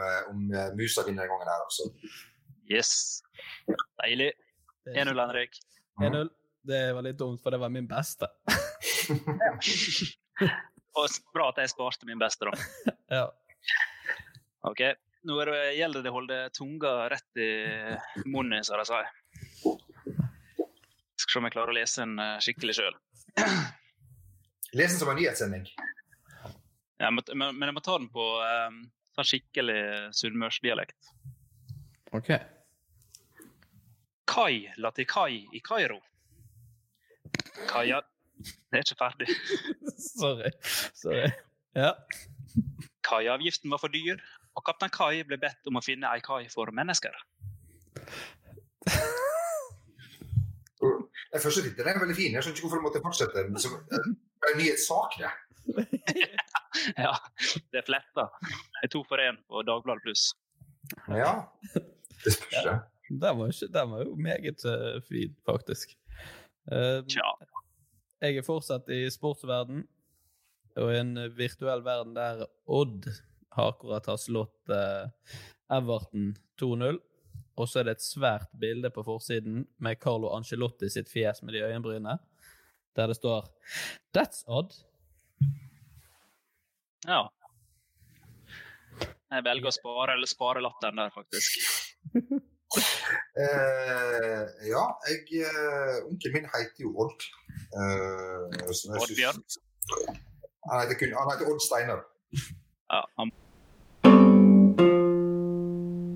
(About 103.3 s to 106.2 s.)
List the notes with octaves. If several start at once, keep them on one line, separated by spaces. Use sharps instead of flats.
G2 B3 C4 A4 C#5 D5
F3